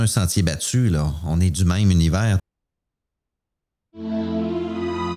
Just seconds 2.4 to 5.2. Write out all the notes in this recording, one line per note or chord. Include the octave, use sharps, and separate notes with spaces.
F2 A3 E4
F4
F2 B5 D#6